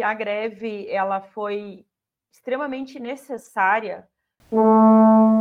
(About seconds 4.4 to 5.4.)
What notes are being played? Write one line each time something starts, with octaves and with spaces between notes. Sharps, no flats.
A3